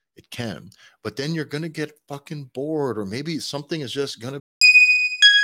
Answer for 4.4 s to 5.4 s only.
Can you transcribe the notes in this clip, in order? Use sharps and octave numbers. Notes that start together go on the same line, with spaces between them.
D#7
G#6